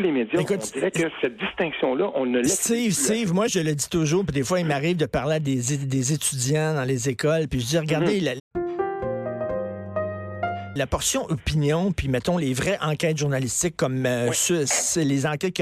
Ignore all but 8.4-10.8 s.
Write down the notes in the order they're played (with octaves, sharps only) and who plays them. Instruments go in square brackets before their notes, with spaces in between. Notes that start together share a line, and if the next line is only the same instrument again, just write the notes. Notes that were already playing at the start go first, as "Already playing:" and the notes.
[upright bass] D#3 [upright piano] F4
[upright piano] G4
[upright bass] A#2 [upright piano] C5
[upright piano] D#5
D#5
[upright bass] G2 [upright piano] C5
[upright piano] D#5
F5